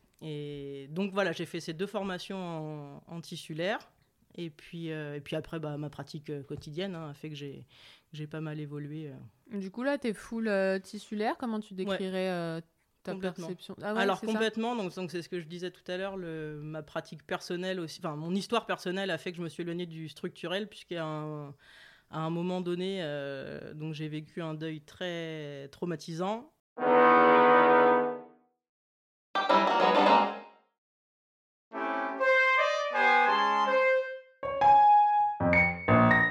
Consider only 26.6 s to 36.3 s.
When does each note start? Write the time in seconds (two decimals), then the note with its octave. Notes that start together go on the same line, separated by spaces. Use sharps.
26.80 E2 D3 D#3 B3
29.35 G4
29.49 F#3 G3 C#4 E4
29.67 A#3 F#4
29.80 F#3 G#3 B3 C#5
29.95 G3 B3 C#4 D4 F4
30.06 G#3 A#3 C4 C#4 F#4
31.73 A3 C4 C#4 E4 G4
32.20 C5
32.58 D5 D#5
32.93 B3 G4 C5 G#5
33.27 G#3 C#4 A5 C6
33.66 C5
34.43 C#5
34.61 G#5
35.40 F2
35.53 C#7
35.88 A#1
36.11 A#6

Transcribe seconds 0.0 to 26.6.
Et donc voilà, j'ai fait ces deux formations en, tissulaire. Et puis, euh, et puis après, bah, ma pratique quotidienne hein, a fait que j'ai j'ai pas mal évolué. Euh. Du coup, là, tu es full euh, tissulaire. Comment tu décrirais euh, ta perception ah Alors, complètement. Donc, donc c'est ce que je disais tout à l'heure. Ma pratique personnelle aussi. Enfin, mon histoire personnelle a fait que je me suis éloignée du structurel, puisqu'à un, à un moment donné, donc j'ai vécu un deuil très traumatisant.